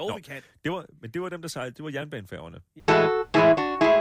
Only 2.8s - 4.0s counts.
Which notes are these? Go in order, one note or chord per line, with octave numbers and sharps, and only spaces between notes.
A2 E3 G#3 F#4 A4
A2 E3 G#3 E4 G#4
D4 F#4
A2 G#3 E4 G#4